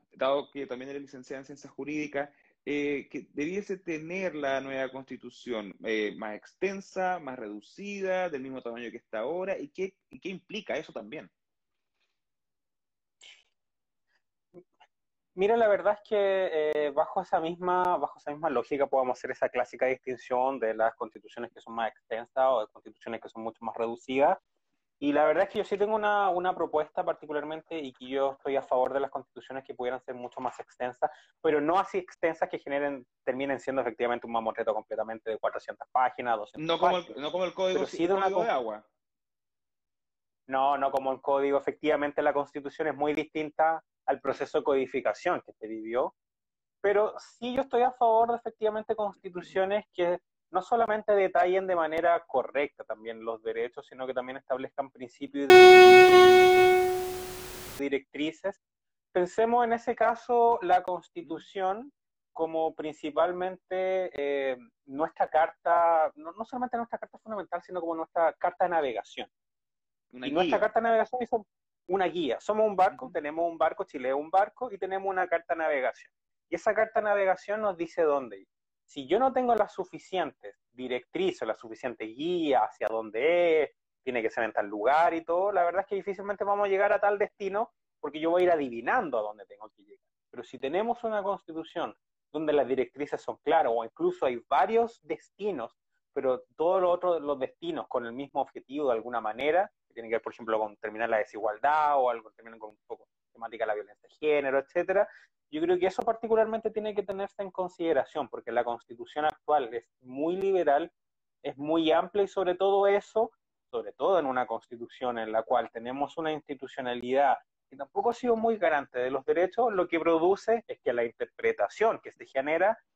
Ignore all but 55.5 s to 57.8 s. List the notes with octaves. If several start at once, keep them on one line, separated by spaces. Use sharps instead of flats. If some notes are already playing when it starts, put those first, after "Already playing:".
Already playing: F#4
F#4